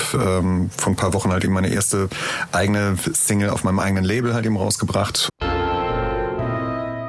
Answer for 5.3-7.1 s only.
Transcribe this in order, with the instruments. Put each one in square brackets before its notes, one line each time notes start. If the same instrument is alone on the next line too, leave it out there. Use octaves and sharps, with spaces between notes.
[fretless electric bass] B1 F2 C#4 [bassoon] D#3 [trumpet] C4 [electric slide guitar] F4 A4
[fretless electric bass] F#1 A#2 [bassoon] F#2
[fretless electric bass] A#2 C4 [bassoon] E4 [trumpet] D#5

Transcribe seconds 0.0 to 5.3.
Ähm, vor ein paar Wochen halt eben meine erste eigene Single auf meinem eigenen Label halt eben rausgebracht.